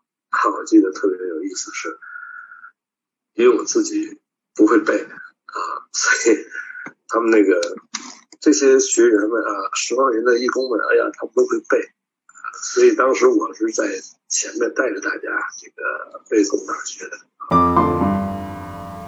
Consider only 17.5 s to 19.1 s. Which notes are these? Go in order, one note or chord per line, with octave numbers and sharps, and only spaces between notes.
F2 D6
D3 F3 C6
G2